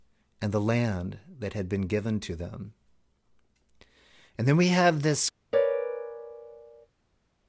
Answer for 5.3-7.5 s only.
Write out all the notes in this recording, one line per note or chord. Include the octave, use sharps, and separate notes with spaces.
A#4 B4 C#5 D5 G#5